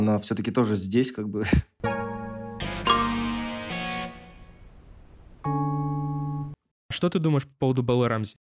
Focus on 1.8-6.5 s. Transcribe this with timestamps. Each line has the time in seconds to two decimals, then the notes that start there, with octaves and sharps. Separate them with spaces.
1.84 A2 G3 A#4 C#5 G#5
2.61 G1 E3 F3
2.87 A#3 D#4 C5 C6 D6
3.70 F3 B3 C#5
5.44 D3 C#4 G#5 C#6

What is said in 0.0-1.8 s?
Она все-таки тоже здесь, как бы.